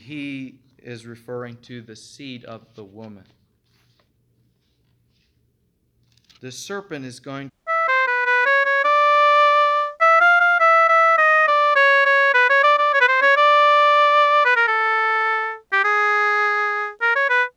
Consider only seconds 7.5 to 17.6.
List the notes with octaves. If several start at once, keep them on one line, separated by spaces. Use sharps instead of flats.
E5
C5
B4
B4
C#5
C#5
D5
E5
F5
F5
E5
E5
D#5
D5
C#5
C#5
B4
C#5
D5
D5
C#5
B4
C5
C#5
D5
B4
A#4
A4
G4
G#4
A#4
C#5
B4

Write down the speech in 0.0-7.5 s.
he is referring to the seed of the woman. The serpent is going